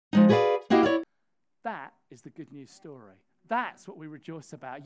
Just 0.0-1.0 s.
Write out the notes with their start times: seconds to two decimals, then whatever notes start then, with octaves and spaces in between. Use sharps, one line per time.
0.13 F3 G#3 D#4
0.29 F#4 G#4 B4 C5 D5 F5
0.70 A#3 E4 F#4 G4 D#5 F5
0.83 E4 C#5 D5 F5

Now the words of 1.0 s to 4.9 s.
That is the good news story. That's what we rejoice about.